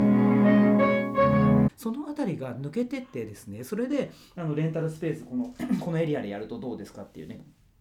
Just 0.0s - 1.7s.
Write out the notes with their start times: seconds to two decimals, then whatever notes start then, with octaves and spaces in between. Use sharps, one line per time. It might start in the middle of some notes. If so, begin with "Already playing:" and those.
Already playing: B2 G#3 C#4
0.45 D#5
0.79 C#5
1.14 E2 C#3 G#3 B3 C#5